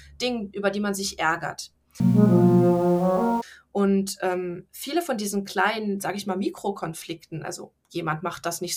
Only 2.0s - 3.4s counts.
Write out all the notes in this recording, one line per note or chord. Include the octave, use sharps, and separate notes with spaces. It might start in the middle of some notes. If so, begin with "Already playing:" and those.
Already playing: B2 F#3 A#3
G#3
F3
F#3
A#3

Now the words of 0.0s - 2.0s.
Dingen, über die man sich ärgert.